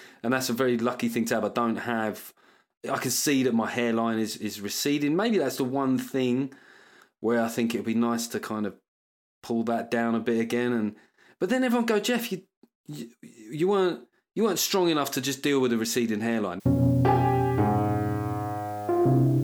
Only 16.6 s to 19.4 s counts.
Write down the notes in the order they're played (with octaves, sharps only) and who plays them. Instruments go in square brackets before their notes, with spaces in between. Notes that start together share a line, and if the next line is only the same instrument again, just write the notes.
[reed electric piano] F2 B2 C#4
[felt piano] G4 G#5
G#2
[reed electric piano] F4
C3 D4 E4